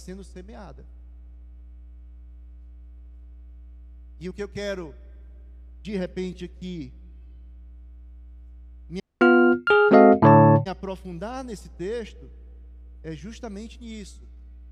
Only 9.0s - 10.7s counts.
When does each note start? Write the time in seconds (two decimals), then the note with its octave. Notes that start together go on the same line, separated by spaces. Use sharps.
9.21 B3 F4 F6
9.67 G#4 F6
9.91 G#3 C4 F#4 A4 D#5 F5
10.22 A2 D3 C#5 A5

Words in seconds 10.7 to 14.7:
aprofundar nesse texto, é justamente nisso.